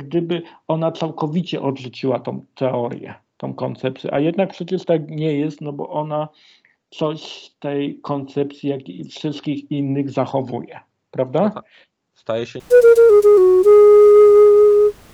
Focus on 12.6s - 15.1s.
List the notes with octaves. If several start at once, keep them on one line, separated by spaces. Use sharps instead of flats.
B4
A#4
A#4
G#4
G#4
F#4
G#4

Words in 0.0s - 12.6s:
gdyby ona całkowicie odrzuciła tą teorię, tą koncepcję, a jednak przecież tak nie jest, no bo ona coś z tej koncepcji, jak i wszystkich innych zachowuje, prawda? No tak. Staje się